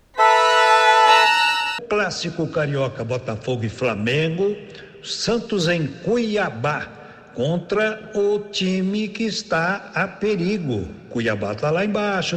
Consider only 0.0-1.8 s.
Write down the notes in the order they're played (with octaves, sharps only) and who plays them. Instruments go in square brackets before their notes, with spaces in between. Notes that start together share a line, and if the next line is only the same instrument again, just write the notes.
[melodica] A4 E5 [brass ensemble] B4 [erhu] A5 [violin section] A#5 B6
[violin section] A#5 E6 F#6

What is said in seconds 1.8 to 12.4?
clássico carioca Botafogo e Flamengo. Santos em Cuiabá contra o time que está a perigo. Cuiabá está lá embaixo,